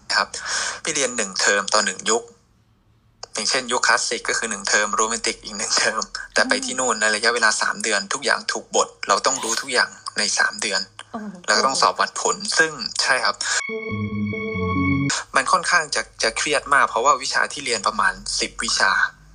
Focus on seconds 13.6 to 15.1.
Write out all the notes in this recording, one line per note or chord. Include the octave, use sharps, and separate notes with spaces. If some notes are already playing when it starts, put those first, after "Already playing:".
Already playing: C#6
A3
G#2
G#2
A3
F#2
C#3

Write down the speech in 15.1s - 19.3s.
มันค่อนข้างจะจะเครียดมาก เพราะว่าวิชาที่เรียนประมาณสิบวิชา